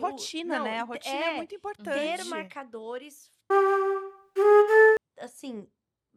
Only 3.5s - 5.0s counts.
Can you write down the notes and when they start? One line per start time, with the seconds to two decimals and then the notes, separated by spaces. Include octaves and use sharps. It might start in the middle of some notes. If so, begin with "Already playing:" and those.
Already playing: G4
4.36 G4
4.42 G#4
4.68 A4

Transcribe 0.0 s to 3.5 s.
rotina, não, né? A rotina é, muito importante. Ter marcadores,